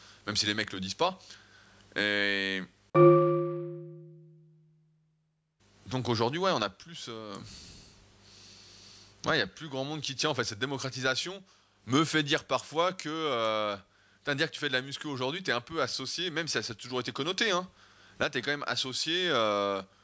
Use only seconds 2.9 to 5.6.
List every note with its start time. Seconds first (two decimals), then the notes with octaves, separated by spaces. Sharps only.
2.95 D#3 F4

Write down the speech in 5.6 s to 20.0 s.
donc aujourd'hui, ouais, on a plus. Euh, ouais, il y a plus grand monde qui tient. En fait, cette démocratisation me fait dire parfois que. Euh... dire que tu fais de la muscu aujourd'hui, tu es un peu associé, même si ça, a toujours été connoté. Hein. Là, tu es quand même associé euh,